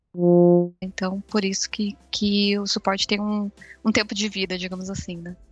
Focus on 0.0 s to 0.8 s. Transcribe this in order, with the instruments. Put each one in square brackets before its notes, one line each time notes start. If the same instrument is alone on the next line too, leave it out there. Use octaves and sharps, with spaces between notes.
[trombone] F3